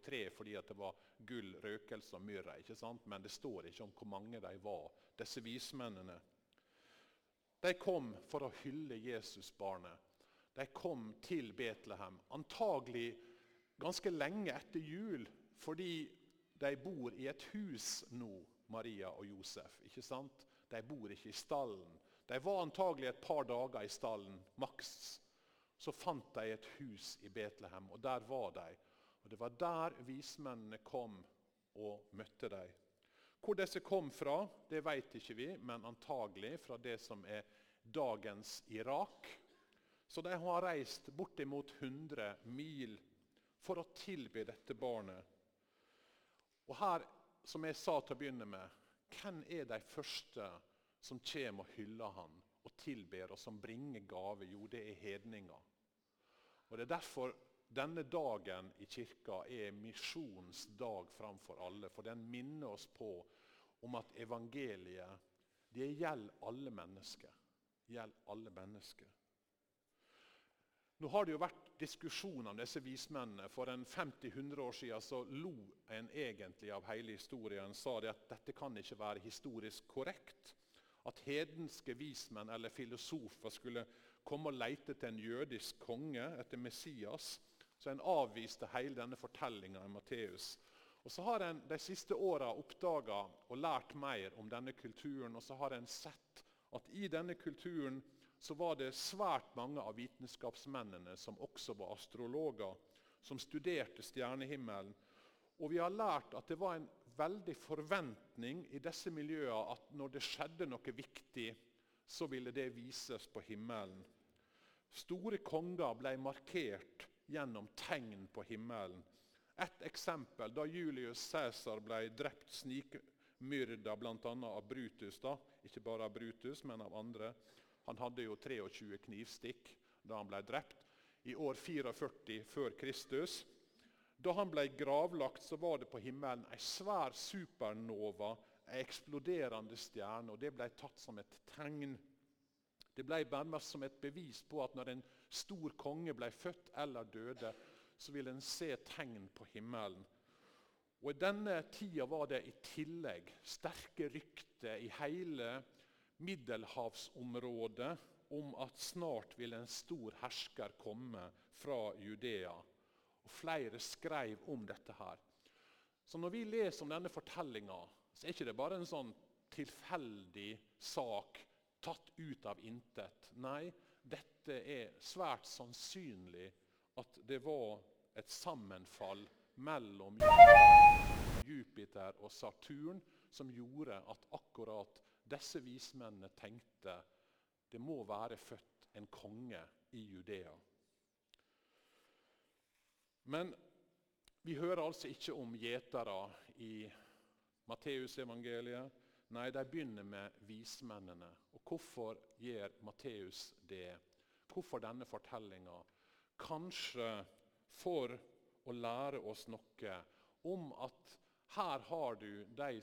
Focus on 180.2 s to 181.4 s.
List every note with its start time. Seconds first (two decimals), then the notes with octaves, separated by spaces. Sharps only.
180.21 D#5
180.29 A#5
180.37 F5
180.46 D5
180.54 G#5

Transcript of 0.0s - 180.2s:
tre fordi det var gull, røkelse og myrra. ikke sant? Men det står ikke om hvor mange de var, disse vismennene. De kom for å hylle Jesusbarnet. De kom til Betlehem, antagelig ganske lenge etter jul, fordi de bor i et hus nå, Maria og Josef. ikke sant? De bor ikke i stallen. De var antagelig et par dager i stallen, maks. Så fant de et hus i Betlehem, og der var de. Og Det var der vismennene kom og møtte dem. Hvor disse kom fra, det vet ikke vi, men antagelig fra det som er dagens Irak. Så de har reist bortimot 100 mil for å tilby dette barnet og her, som jeg sa til å begynne med, hvem er de første som kommer og hyller han og tilber og som bringer gave? Jo, det er hedninger. Og Det er derfor denne dagen i kirka er misjonens dag framfor alle. For den minner oss på om at evangeliet det gjelder alle mennesker. Gjelder alle mennesker. Nå har det jo vært diskusjon om disse vismennene. For en 50-100 år siden så lo en egentlig av hele historien. sa det at dette kan ikke være historisk korrekt. At hedenske vismenn eller filosofer skulle komme og leite til en jødisk konge etter Messias. Så en avviste hele denne fortellinga i Matteus. Og så har en de siste åra oppdaga og lært mer om denne kulturen. Og så har en sett at i denne kulturen så var det svært mange av vitenskapsmennene som også var astrologer, som studerte stjernehimmelen. Og vi har lært at det var en veldig forventning i disse miljøene at når det skjedde noe viktig, så ville det vises på himmelen. Store konger ble markert gjennom tegn på himmelen. Et eksempel da Julius Cæsar ble drept snikmyrda bl.a. av Brutus. da, Ikke bare av Brutus, men av andre. Han hadde jo 23 knivstikk da han ble drept. I år 44 før Kristus. Da han ble gravlagt, så var det på himmelen ei svær supernova en eksploderende stjerne, og det ble tatt som et tegn. Det ble nærmest som et bevis på at når en stor konge ble født eller døde, så ville en se tegn på himmelen. Og I denne tida var det i tillegg sterke rykter i hele middelhavsområdet om at snart vil en stor hersker komme fra Judea. Og Flere skrev om dette. her. Så Når vi leser om denne fortellinga, så er ikke det bare en sånn tilfeldig sak tatt ut av intet. Nei, dette er svært sannsynlig at det var et sammenfall mellom